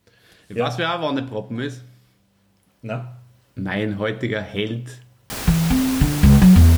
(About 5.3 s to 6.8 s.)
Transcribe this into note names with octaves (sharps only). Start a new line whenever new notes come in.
E3
C4
D3
C#2
F#3
E2